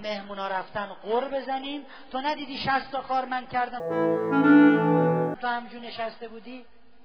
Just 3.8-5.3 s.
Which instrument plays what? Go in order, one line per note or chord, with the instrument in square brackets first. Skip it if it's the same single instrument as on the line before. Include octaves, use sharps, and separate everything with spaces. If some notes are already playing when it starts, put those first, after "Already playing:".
Already playing: [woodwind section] E3
A2 E4
E3
C#4
A2 D4
E3
B2